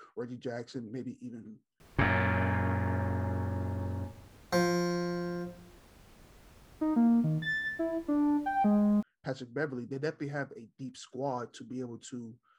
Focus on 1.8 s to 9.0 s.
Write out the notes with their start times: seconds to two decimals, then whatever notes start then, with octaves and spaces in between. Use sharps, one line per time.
1.99 F#2 A#2
4.53 F3
6.81 D#4
6.96 A#3
7.24 D#3
7.42 A6
7.79 E4
8.08 D4
8.46 G5
8.64 G#3